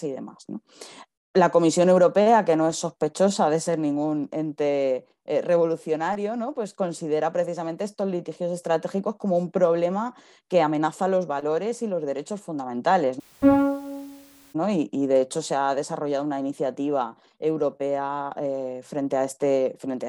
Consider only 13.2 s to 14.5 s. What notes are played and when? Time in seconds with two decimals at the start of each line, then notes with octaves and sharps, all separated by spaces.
13.43 C#4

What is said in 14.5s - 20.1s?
¿no? Y, de hecho se ha desarrollado una iniciativa europea eh, frente, a este, frente a